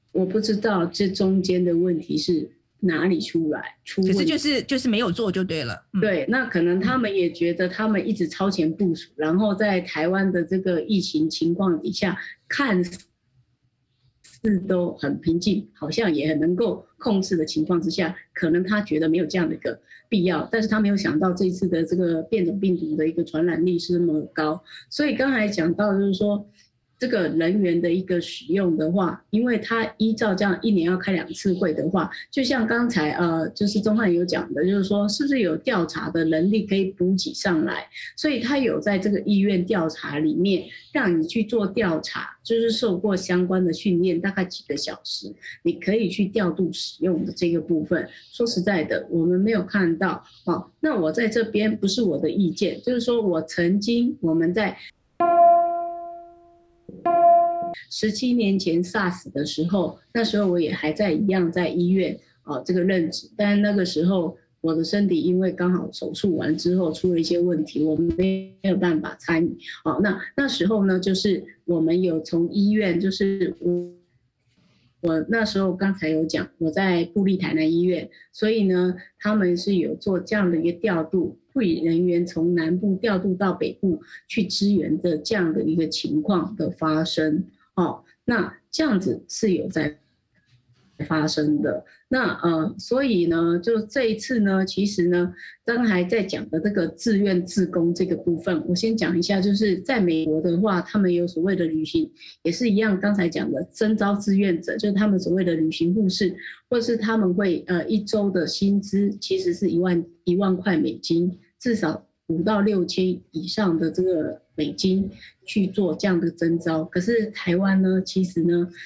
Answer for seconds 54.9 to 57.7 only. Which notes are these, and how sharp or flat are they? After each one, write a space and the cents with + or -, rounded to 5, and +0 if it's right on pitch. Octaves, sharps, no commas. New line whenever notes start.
F4 -30
F4 -30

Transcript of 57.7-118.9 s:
十七年前 SARS 的时候。那时候我也还在一样在医院啊这个任职，但那个时候我的身体因为刚好手术完之后出了一些问题，我们没有办法参与。哦，那那时候呢，就是我们有从医院，就是我我那时候刚才有讲我在布立台南医院，所以呢他们是有做这样的一个调度，护理人员从南部调度到北部去支援的这样的一个情况的发生。哦，那。这样子是有在发生的，那呃，所以呢，就这一次呢，其实呢，刚才在讲的这个自愿志工这个部分，我先讲一下，就是在美国的话，他们有所谓的旅行，也是一样，刚才讲的征召志愿者，就是他们所谓的旅行护士，或是他们会呃一周的薪资其实是一万一万块美金，至少五到六千以上的这个。美金去做这样的征召，可是台湾呢，其实呢，